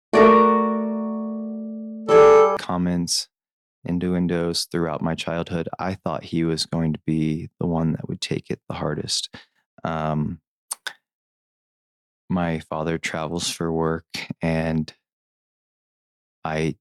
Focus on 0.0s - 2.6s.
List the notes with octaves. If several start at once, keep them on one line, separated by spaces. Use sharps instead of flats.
A3 F#4 A#4 D5 A#5
G3 G#4 A4